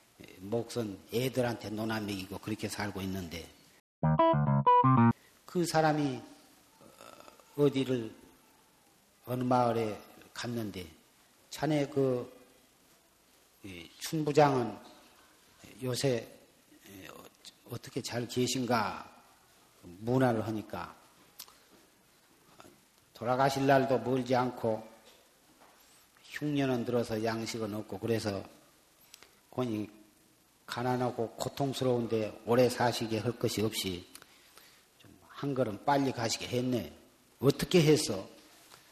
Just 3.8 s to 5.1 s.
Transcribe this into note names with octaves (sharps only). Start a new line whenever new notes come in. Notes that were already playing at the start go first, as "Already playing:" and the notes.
D#2
E4
D2
C#2
B4
C3
A#2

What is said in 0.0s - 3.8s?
목선 애들한테 논아 먹이고 그렇게 살고 있는데